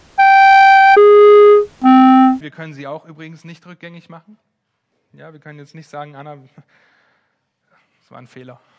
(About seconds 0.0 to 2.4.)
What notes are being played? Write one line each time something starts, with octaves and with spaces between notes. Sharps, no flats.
G5
G#4
C4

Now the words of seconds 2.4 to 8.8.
Wir können sie auch übrigens nicht rückgängig machen. Ja, wir können jetzt nicht sagen, Anna, das war ein Fehler.